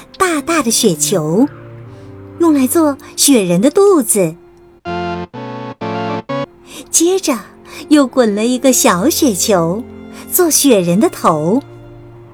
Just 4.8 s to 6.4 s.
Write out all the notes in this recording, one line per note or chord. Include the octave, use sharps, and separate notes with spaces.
F2 F3 A3 F4 F5
B2 A3 C#4
A2 F3 A3 C#4 D5
F5
D4 D5
C#3 B3 C#4 C#5